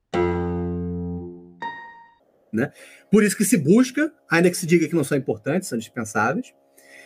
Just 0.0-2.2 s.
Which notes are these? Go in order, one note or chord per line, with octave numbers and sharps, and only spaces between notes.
F2
A#5